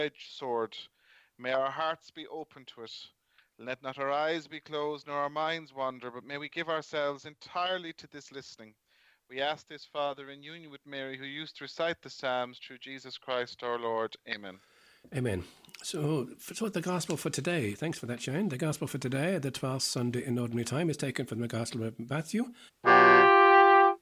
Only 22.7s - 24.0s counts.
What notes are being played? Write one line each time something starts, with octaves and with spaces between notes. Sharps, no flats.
B2 F#3 F4 G4